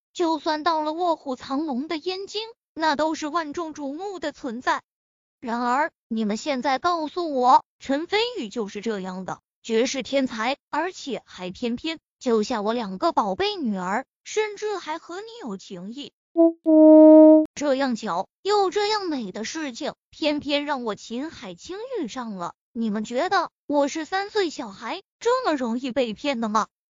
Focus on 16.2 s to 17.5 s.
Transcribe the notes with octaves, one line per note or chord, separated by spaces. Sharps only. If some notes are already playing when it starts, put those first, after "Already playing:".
E4
D#4